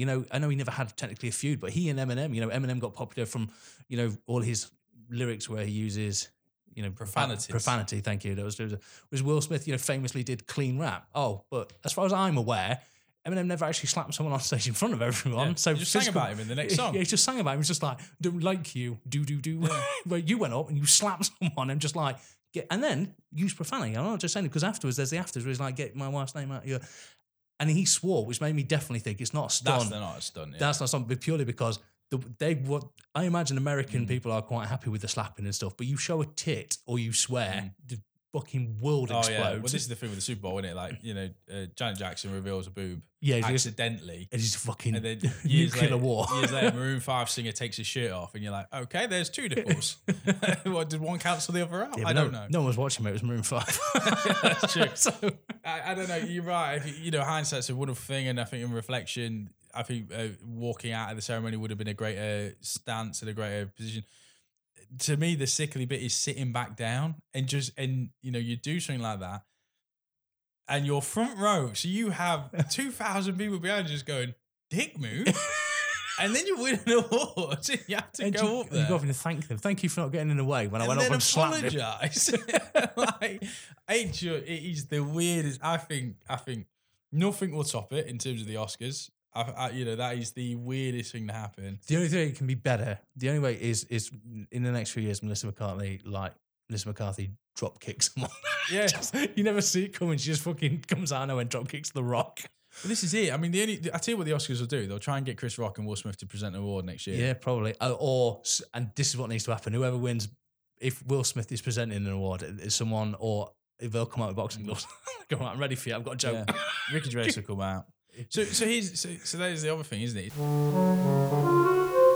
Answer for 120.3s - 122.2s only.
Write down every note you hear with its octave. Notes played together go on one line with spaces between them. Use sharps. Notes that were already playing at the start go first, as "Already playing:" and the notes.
D3
F#3
C#3
D3
F4
F#4
C5